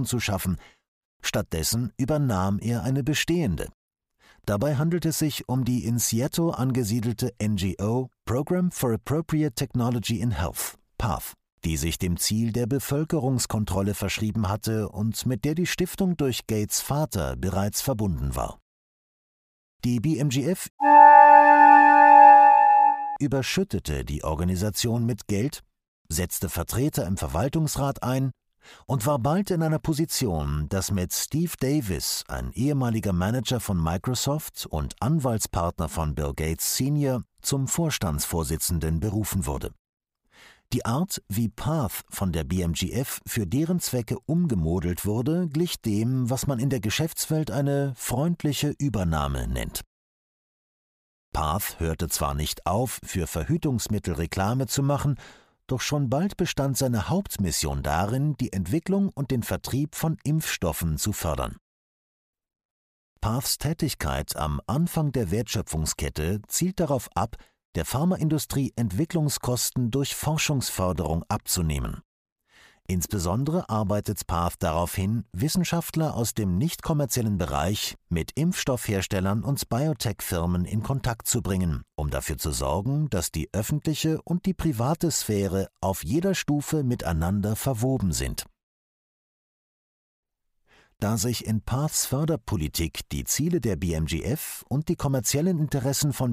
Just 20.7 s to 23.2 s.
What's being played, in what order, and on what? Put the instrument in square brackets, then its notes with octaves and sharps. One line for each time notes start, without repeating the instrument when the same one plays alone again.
[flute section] D4 G#5 A5